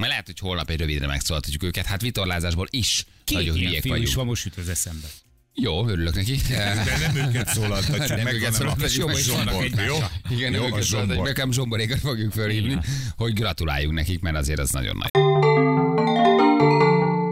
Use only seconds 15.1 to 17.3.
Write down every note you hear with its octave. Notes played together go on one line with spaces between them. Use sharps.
D3 G4 G5
D3
A4 A5
C4
E3
A#3 A5
G5
A#3 F5
G4 G5
D4 A#4 A#5
D3 A4 A5
A#5
F3 A4 A5
F3